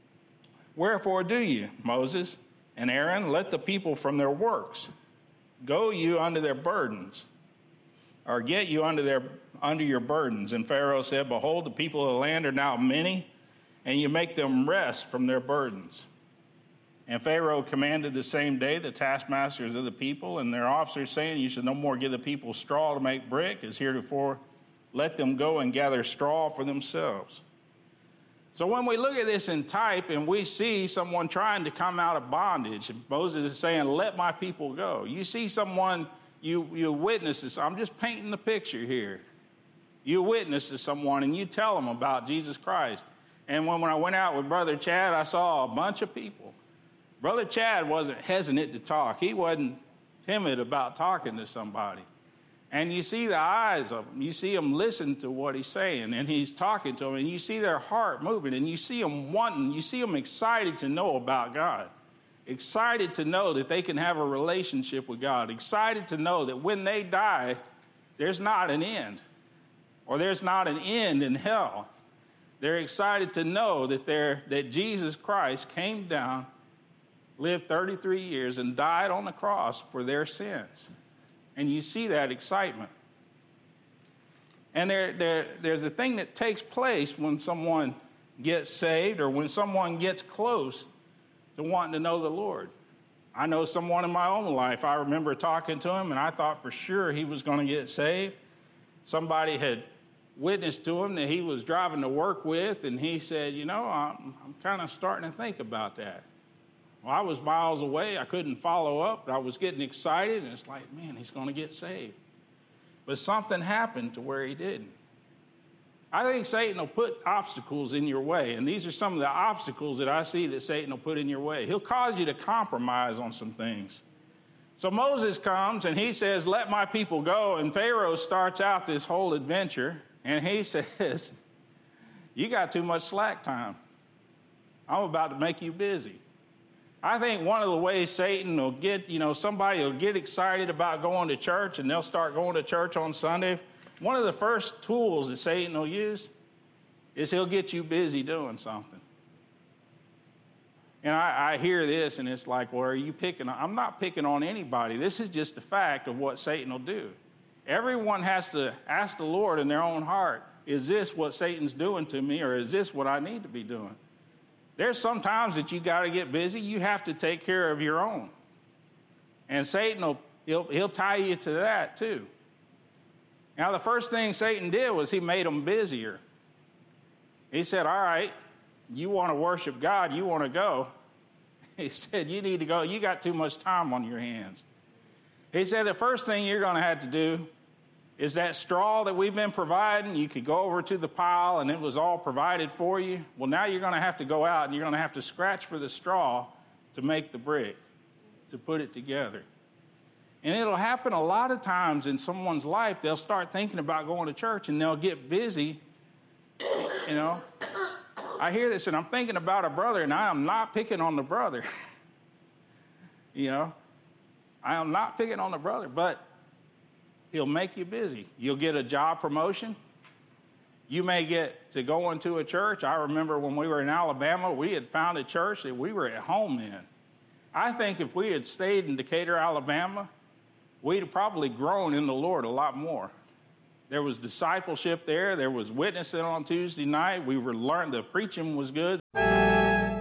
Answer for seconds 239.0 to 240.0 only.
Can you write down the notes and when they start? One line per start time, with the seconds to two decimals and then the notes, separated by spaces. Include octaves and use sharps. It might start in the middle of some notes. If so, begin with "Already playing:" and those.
239.16 A#1 G3 A3 F#4 G4 A4 E5 G#5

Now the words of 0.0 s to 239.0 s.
wherefore do you, Moses and Aaron, let the people from their works go you unto their burdens, or get you under their under your burdens? And Pharaoh said, Behold, the people of the land are now many, and you make them rest from their burdens. And Pharaoh commanded the same day the taskmasters of the people and their officers, saying, You should no more give the people straw to make brick, as heretofore let them go and gather straw for themselves. So when we look at this in type and we see someone trying to come out of bondage, Moses is saying, Let my people go. You see someone, you, you witness this. I'm just painting the picture here. You witness to someone and you tell them about Jesus Christ. And when, when I went out with Brother Chad, I saw a bunch of people. Brother Chad wasn't hesitant to talk, he wasn't timid about talking to somebody. And you see the eyes of them. You see them listen to what he's saying, and he's talking to them, and you see their heart moving, and you see them wanting, you see them excited to know about God, excited to know that they can have a relationship with God, excited to know that when they die, there's not an end, or there's not an end in hell. They're excited to know that, that Jesus Christ came down, lived 33 years, and died on the cross for their sins and you see that excitement. And there, there, there's a thing that takes place when someone gets saved or when someone gets close to wanting to know the Lord. I know someone in my own life, I remember talking to him, and I thought for sure he was going to get saved. Somebody had witnessed to him that he was driving to work with, and he said, You know, I'm, I'm kind of starting to think about that. Well, I was miles away. I couldn't follow up. I was getting excited, and it's like, man, he's going to get saved. But something happened to where he didn't. I think Satan will put obstacles in your way, and these are some of the obstacles that I see that Satan will put in your way. He'll cause you to compromise on some things. So Moses comes and he says, Let my people go. And Pharaoh starts out this whole adventure, and he says, You got too much slack time. I'm about to make you busy. I think one of the ways Satan will get, you know, somebody will get excited about going to church and they'll start going to church on Sunday. One of the first tools that Satan will use is he'll get you busy doing something. And I, I hear this and it's like, well, are you picking on? I'm not picking on anybody. This is just the fact of what Satan will do. Everyone has to ask the Lord in their own heart, is this what Satan's doing to me or is this what I need to be doing? There's some times that you got to get busy. You have to take care of your own. And Satan will he'll, he'll tie you to that too. Now, the first thing Satan did was he made them busier. He said, All right, you want to worship God, you want to go. He said, You need to go. You got too much time on your hands. He said, The first thing you're going to have to do is that straw that we've been providing, you could go over to the pile and it was all provided for you. Well, now you're going to have to go out and you're going to have to scratch for the straw to make the brick, to put it together. And it'll happen a lot of times in someone's life. They'll start thinking about going to church and they'll get busy. You know, I hear this and I'm thinking about a brother, and I am not picking on the brother. you know, I am not picking on the brother, but He'll make you busy. You'll get a job promotion. You may get to go into a church. I remember when we were in Alabama, we had found a church that we were at home in. I think if we had stayed in Decatur, Alabama, we'd have probably grown in the Lord a lot more. There was discipleship there. There was witnessing on Tuesday night. We were learning. The preaching was good.